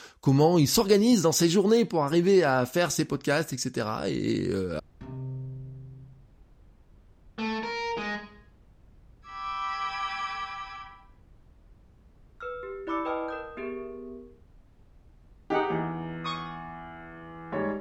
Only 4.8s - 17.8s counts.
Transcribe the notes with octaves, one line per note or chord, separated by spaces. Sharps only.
C3 D#3
A3
A#4
G#3
G5 B5 D6 E6 G#6
B4 E6 F6
G4
E4 D5 B5 D6 E6 C#7
B4 D#5 G5 A5 D#6 F6
A#4 D#6 G6
B3 G4 G#4 A#4
D#4 G4 G#4 F#5
E2
C#6 D#6
G#2 G3 C#5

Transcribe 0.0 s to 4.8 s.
comment il s'organise dans ses journées pour arriver à faire ses podcasts etc et euh,